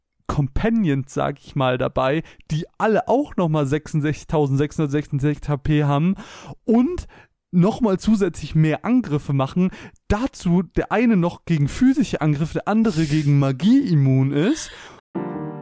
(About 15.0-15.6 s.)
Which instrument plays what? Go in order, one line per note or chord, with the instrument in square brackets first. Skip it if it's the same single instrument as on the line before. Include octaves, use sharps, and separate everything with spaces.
[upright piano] D3 G3 A#3 D4 [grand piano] F3
[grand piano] D#3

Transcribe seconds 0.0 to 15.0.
Companions, sag ich mal, dabei, die alle auch nochmal 66.666 HP haben und nochmal zusätzlich mehr Angriffe machen. Dazu der eine noch gegen physische Angriffe, der andere gegen Magie immun ist.